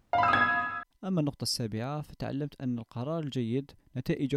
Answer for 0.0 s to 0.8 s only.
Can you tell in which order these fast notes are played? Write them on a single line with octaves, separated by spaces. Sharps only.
F5 B5 E6 D#6 G#6